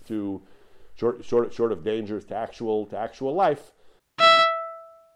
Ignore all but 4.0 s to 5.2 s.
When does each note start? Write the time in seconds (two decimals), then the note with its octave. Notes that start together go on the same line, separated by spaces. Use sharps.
4.20 E5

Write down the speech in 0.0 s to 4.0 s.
to short short short of dangers to actual to actual life.